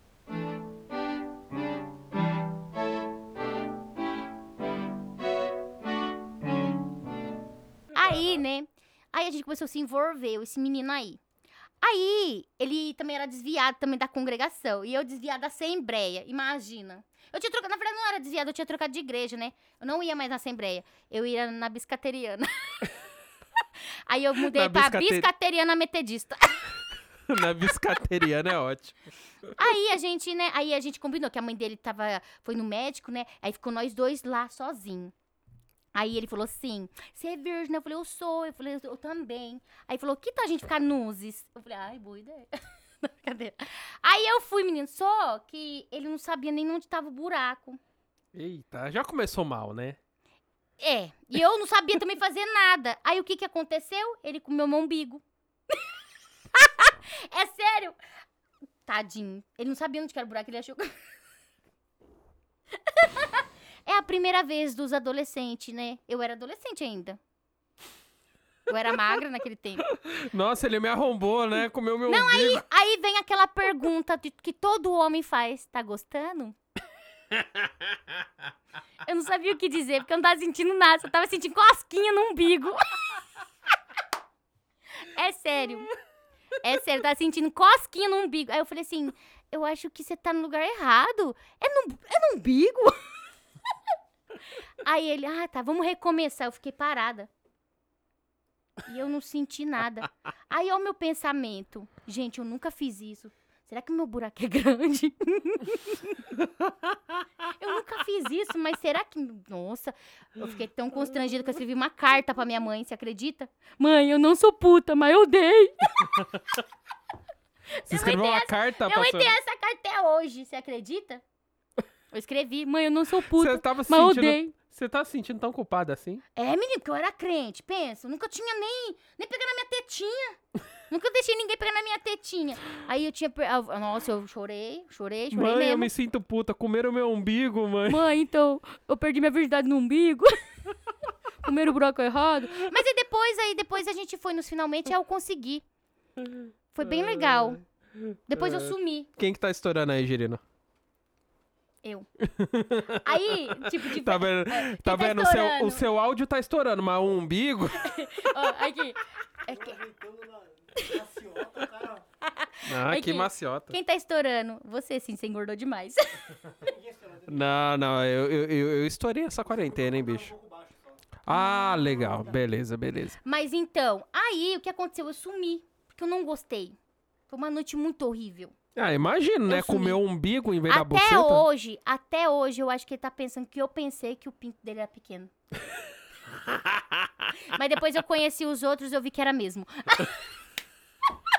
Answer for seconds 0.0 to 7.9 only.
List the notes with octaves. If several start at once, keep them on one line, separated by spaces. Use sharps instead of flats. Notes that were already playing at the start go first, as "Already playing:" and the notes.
E3 A3 D4
B3 D4 G4
C#3 G3 D4
E3 G3 D4
A3 E4 A4 C#5 E5
B2 A3 D4 G4
A3 C#4 E4 G4
D3 G3 B3 E4
B3 F#4 C#5 E5
A3 D4 F#4
D3 F#3 C#4
B2 A3 D4